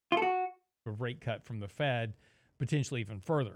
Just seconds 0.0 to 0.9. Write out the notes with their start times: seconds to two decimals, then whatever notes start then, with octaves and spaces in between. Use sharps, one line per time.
0.12 F4
0.17 A4
0.22 F#4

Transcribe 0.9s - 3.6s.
of rate cut from the Fed, potentially even further.